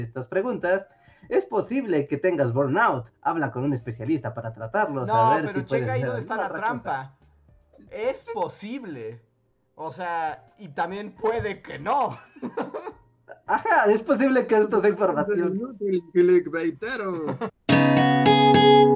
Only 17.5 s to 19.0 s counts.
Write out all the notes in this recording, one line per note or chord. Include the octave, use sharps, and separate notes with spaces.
C#3 B3 D#4
F#4
G#4
G#4